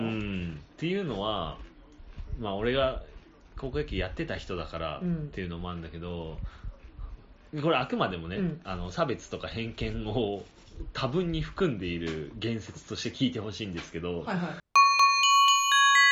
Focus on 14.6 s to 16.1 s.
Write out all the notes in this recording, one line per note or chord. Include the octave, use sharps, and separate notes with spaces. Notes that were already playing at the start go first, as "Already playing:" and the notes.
C#6
C#6
F#7
F#7
G#6
B6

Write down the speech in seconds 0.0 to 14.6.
ん、っていうのは、まあ俺が高校野球やってた人だからうん。っていうのもあるんだけど、これあくまでもね、うん。あの差別とか偏見を多分に含んでいる言説として聞いてほしいんですけど、はいはい。